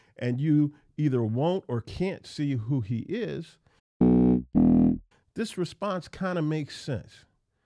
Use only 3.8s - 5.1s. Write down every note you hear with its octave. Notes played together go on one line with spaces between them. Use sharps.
B1
E1